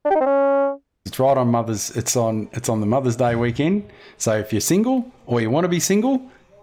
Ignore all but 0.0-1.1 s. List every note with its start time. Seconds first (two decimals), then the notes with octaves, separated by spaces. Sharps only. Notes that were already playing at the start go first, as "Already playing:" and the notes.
0.05 D4
0.10 G4
0.16 D#4
0.21 C4
0.26 C#4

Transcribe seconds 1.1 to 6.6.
it's right on Mother's. It's on it's on the Mother's Day weekend. So if you're single or you want to be single,